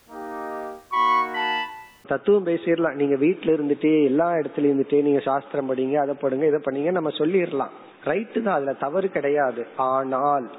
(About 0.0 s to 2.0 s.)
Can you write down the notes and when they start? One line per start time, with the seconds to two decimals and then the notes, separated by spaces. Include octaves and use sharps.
0.09 A#3 D#4 G4
0.92 A#3 D#4 F#4 B5 C#6
1.34 A5 B5